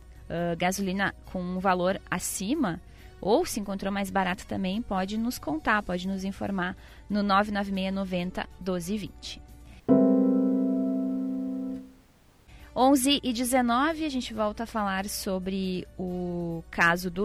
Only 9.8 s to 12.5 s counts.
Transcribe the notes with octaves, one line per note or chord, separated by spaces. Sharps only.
G3 G#3 C4 A#4 B4 E5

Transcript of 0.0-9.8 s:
uh, gasolina com um valor acima, ou se encontrou mais barato também, pode nos contar, pode nos informar no 996 90 1220.